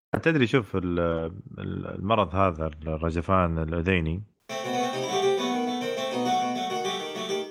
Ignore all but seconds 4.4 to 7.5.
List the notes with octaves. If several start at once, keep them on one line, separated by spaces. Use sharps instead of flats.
A3 C4
B2 C4
B3
A3 C4
C3 D#4
E4
F#3 A3 G4
C3 G4
F#3 A3 B3
D#3
A3
D#3 C4
A3 C4
B2 D#4
F#3 A3 F#4
B2
F#3 A3
D#3 F#4
F#3 A3 G4
D#3
F#3 A3
D#3 G4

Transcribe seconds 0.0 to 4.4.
تدري شوف ال- ال- المرض هذا الرجفان الأذيني